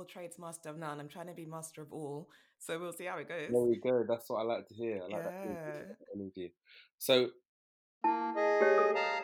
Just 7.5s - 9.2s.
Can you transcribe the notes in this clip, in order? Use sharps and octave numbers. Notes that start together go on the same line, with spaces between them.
A#3 E4 A5
G#4 D#5
G4 C#5
A4 D#6
F5 A5 A#5